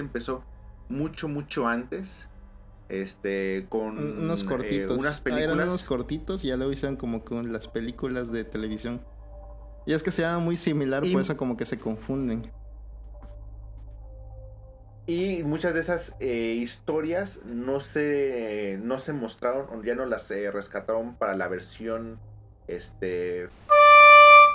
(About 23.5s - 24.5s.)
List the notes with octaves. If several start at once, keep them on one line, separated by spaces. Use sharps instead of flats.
D5 D6